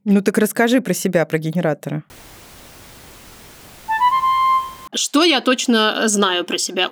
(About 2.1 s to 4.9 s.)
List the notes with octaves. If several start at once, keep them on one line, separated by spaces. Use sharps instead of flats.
A5
B5
C6
C6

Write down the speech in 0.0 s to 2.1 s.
Ну так расскажи про себя, про генератора.